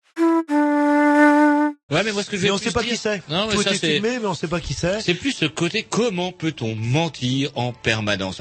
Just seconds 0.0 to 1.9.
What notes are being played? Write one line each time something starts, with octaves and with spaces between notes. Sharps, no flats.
E4
D4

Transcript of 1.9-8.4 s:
Ouais, mais moi ce que je mais on sait pas dire- qui c'est. Non, mais Tout ça, est c'est- filmé, mais on sait pas qui c'est. C'est plus ce côté comment peut-on mentir en permanence?